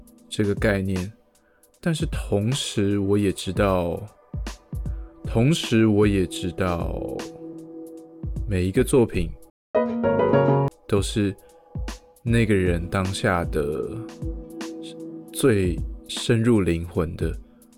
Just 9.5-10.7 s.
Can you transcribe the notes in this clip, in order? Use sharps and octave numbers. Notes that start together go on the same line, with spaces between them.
A#3 B4 D#5
A#3
G#1 A#4 C#5
F#2 G#4 B4
C#3 A#4 C#5
C#3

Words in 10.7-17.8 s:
都是那个人当下的最深入灵魂的